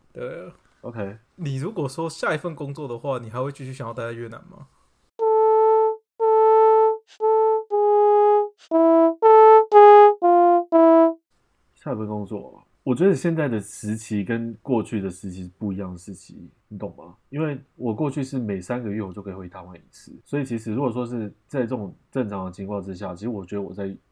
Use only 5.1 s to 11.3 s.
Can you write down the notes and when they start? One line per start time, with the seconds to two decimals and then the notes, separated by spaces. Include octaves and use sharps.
5.21 A4
6.21 A4
7.22 A4
7.72 G#4
8.72 E4
9.23 A4
9.73 G#4
10.23 F4
10.73 E4